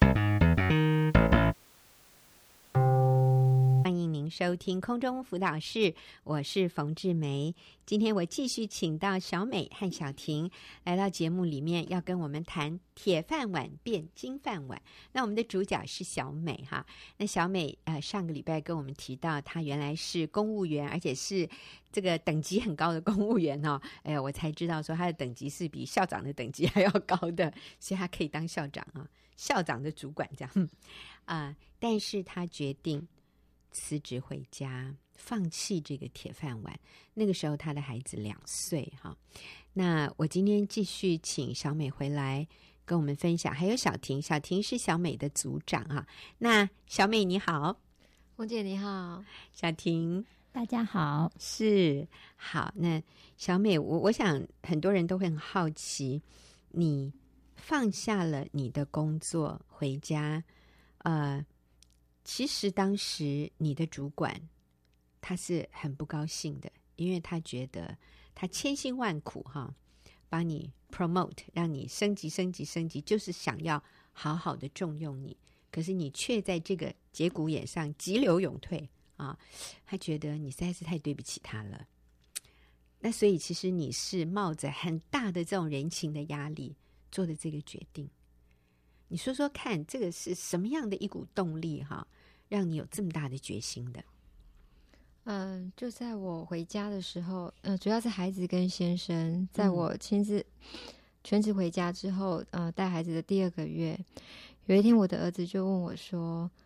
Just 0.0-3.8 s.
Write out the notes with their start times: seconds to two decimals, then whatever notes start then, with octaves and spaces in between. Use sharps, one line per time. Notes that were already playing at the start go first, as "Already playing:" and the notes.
0.02 C2
0.15 G#2
0.41 E2
0.57 F#2
0.70 D#3
1.14 A1
1.32 A1
2.75 C3